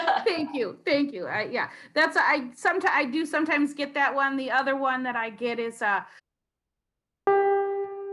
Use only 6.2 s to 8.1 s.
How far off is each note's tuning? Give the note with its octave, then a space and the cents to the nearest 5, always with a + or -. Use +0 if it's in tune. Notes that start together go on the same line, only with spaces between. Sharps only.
G4 +20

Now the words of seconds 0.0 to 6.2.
Thank you. Thank you. I, yeah, that's I sometimes I do sometimes get that one. The other one that I get is uh